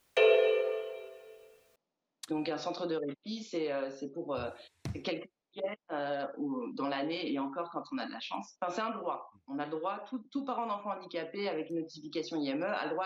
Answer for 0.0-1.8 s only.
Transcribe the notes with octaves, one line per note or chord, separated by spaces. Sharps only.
G4 A4 B4 C5 E5 D7